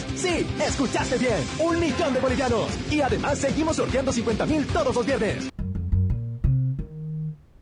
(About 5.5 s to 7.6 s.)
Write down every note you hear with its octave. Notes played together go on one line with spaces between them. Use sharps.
F#2
F2
F#2
A#2
C3
D#3